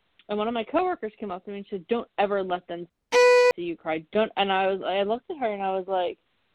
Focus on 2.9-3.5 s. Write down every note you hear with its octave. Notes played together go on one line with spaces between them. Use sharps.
B4